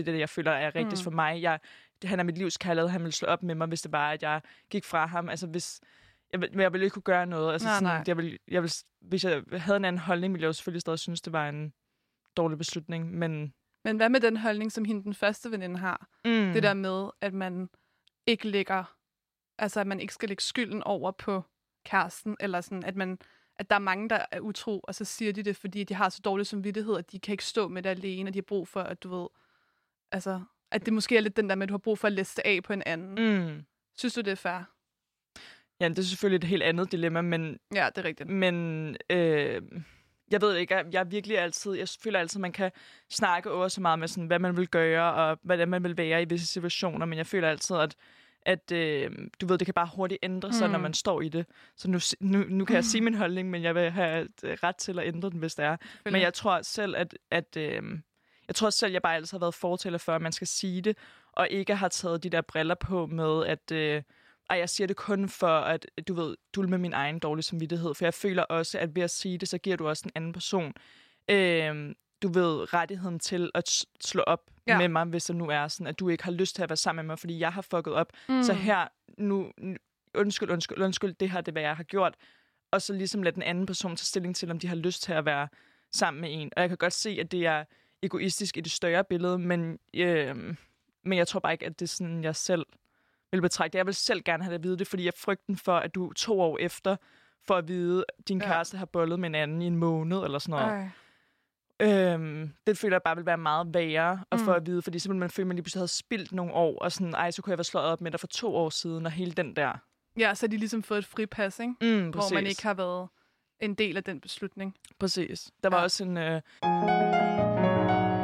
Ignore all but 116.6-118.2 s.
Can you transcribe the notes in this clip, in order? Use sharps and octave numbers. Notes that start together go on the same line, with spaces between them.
F3 G#5
G#3
F#5
G#3
F5
G#3
A#1 D#5
F#3
C#5
G#2
F#5
F#3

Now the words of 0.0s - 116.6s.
Det er det, jeg føler er rigtigst Mm. for mig. Jeg, det, han er mit livs kærlighed. Han ville slå op med mig, hvis det var, at jeg gik fra ham. Altså, hvis, jeg, jeg ville ikke kunne gøre noget. Altså, Nej, sådan, nej. Jeg ville, jeg ville, hvis jeg havde en anden holdning, ville jeg jo selvfølgelig stadig synes, det var en dårlig beslutning. Men Men hvad med den holdning, som hende den første veninde har? Mm. Det der med, at man ikke lægger, altså at man ikke skal lægge skylden over på kæresten, eller sådan, at man at der er mange, der er utro, og så siger de det, fordi de har så dårlig samvittighed, at de kan ikke stå med det alene, og de har brug for, at du ved, altså, at det måske er lidt den der med, at du har brug for at læste af på en anden. Mm. Synes du, det er fair? Ja, det er selvfølgelig et helt andet dilemma, men, Ja, det er rigtigt. men øh, jeg ved ikke, jeg, jeg virkelig altid, jeg føler altid, at man kan snakke over så meget med, sådan, hvad man vil gøre, og hvordan man vil være i visse situationer, men jeg føler altid, at at øh, du ved, det kan bare hurtigt ændre sig, mm. når man står i det. Så nu, nu, nu kan jeg sige min holdning, men jeg vil have øh, ret til at ændre den, hvis det er. Men jeg tror selv, at, at øh, jeg tror selv, jeg bare altid har været fortæller for, at man skal sige det, og ikke har taget de der briller på med, at øh, ej, jeg siger det kun for, at du ved, du med min egen dårlige samvittighed. For jeg føler også, at ved at sige det, så giver du også en anden person, øh, du ved, rettigheden til at slå op Ja. med mig, hvis det nu er sådan, at du ikke har lyst til at være sammen med mig, fordi jeg har fucket op. Mm. Så her, nu, nu, undskyld, undskyld, undskyld, det her det er, hvad jeg har gjort. Og så ligesom lade den anden person tage stilling til, om de har lyst til at være sammen med en. Og jeg kan godt se, at det er egoistisk i det større billede, men, øh, men jeg tror bare ikke, at det er sådan, jeg selv vil betragte. Jeg vil selv gerne have det at vide det, fordi jeg frygten for, at du to år efter for at vide, at din Ja. kæreste har bollet med en anden i en måned eller sådan noget. Ej. Øhm, det føler jeg bare vil være meget værre at få Mm. at vide, fordi simpelthen man føler, at man lige pludselig havde spildt nogle år, og sådan, ej, så kunne jeg være slået op med dig for to år siden, og hele den der. Ja, så har de ligesom fået et fripas, ikke? Mm, hvor man ikke har været en del af den beslutning. Præcis. Der var ja. også en, øh,